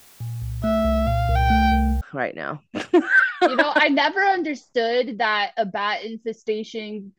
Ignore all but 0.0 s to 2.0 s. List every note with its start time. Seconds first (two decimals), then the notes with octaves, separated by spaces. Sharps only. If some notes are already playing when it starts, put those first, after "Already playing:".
0.20 A#2
0.42 C2
0.63 A3 E5
0.85 C2
1.07 A#2 F5
1.29 C2
1.35 G5
1.50 A3
1.72 C2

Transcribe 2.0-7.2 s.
right now. You know, I never understood that a bat infestation